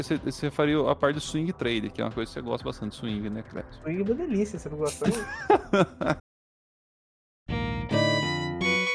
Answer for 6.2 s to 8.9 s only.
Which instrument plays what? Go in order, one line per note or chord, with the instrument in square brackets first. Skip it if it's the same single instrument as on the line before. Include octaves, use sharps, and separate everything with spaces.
[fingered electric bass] A#1 D#2 G#2 [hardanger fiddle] A#3
[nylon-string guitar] A2 D#4 D5 [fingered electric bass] D3 [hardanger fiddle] B5
[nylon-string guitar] F2
[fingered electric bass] F#3 [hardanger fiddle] B4 C#6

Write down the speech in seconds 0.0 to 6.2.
Você, você faria a parte do swing trade, que é uma coisa que você gosta bastante de swing, né, Clécio? Swing é uma delícia, você não gosta?